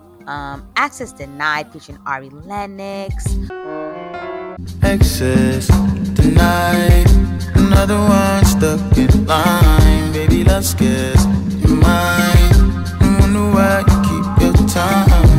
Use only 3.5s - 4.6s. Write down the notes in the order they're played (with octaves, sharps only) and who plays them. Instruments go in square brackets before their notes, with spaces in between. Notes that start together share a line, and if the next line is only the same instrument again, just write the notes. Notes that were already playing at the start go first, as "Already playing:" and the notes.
Already playing: [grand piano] F#4
[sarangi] D#3
F3
[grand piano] F4
[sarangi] F#3 [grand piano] E4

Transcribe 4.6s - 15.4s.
Access denied. Another one stuck in line. Baby, let's get your mind. I wonder why you keep your time.